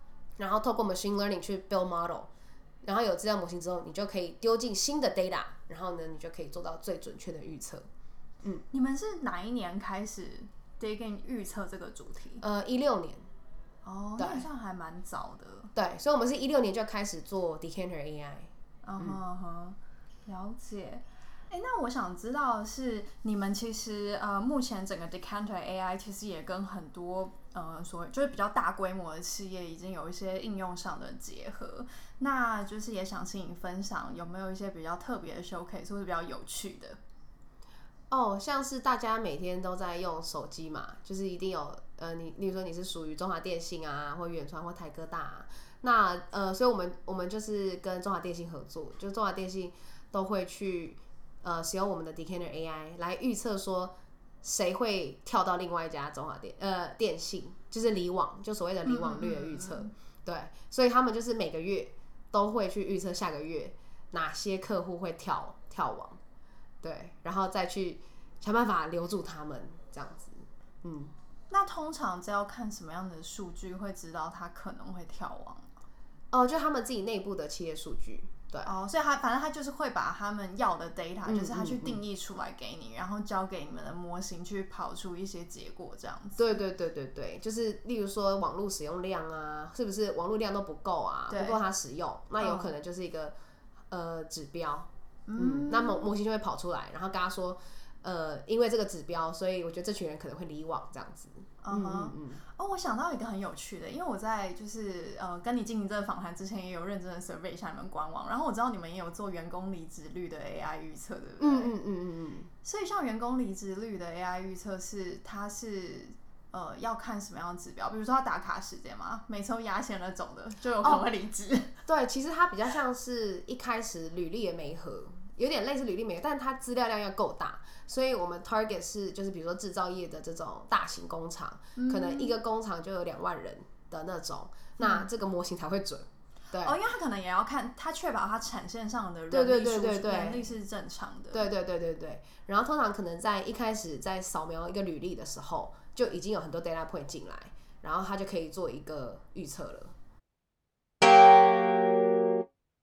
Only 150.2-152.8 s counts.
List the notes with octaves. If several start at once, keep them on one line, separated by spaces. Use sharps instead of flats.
F#3 A#3 G4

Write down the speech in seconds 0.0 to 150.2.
然后透过 machine learning 去 build model，然后有资料模型之后，你就可以丢进新的 data，然后呢，你就可以做到最准确的预测。嗯，你们是哪一年开始 dig in 预测这个主题？呃，一六年。哦，那好像还蛮早的。对，所以我们是一六年就开始做 Decanter AI。嗯哼哼，了解。哎，那我想知道是，你们其实呃，目前整个 Decanter AI 其实也跟很多呃，所谓就是比较大规模的企业已经有一些应用上的结合。那就是也想请你分享，有没有一些比较特别的 showcase，或者比较有趣的？哦，像是大家每天都在用手机嘛，就是一定有呃，你例如说你是属于中华电信啊，或远传或台哥大啊，那呃，所以我们我们就是跟中华电信合作，就中华电信都会去 呃使用我们的 Decanter AI 来预测说 谁会跳到另外一家中华电呃电信，就是离网，就所谓的离网率的预测，对，所以他们就是每个月都会去预测下个月哪些客户会跳跳网。对，然后再去想办法留住他们，这样子。嗯，那通常这要看什么样的数据会知道他可能会跳网？哦，就他们自己内部的企业数据。对，哦，所以他反正他就是会把他们要的 data，嗯，就是他去定义出来给你，嗯，然后交给你们的模型去跑出一些结果，这样子。对对对对对，就是例如说网络使用量啊，是不是网络量都不够啊？不够他使用，那有可能就是一个，哦，呃指标。嗯，那么模型就会跑出来，然后跟他说，呃，因为这个指标，所以我觉得这群人可能会离网这样子。Uh-huh. 嗯哼哦，我想到一个很有趣的，因为我在就是呃跟你进行这个访谈之前，也有认真的 survey 一下你们官网，然后我知道你们也有做员工离职率的 AI 预测，对不对？嗯嗯嗯嗯嗯。所以像员工离职率的 AI 预测是，它是 呃要看什么样的指标？比如说他打卡时间嘛，每次压线了走的，就有可能会离职。Oh, 对，其实它比较像是一开始履历也没合。有点类似履历没，但是它资料量要够大，所以我们 target 是就是比如说制造业的这种大型工厂，嗯，可能一个工厂就有两万人 的那种，嗯，那这个模型才会准。对哦，因为他可能也要看，他确保他产线上的人力数据能力是正常的。对对对对对。然后通常可能在一开始在扫描一个履历的时候，就已经有很多 data point 进来，然后他就可以做一个预测了。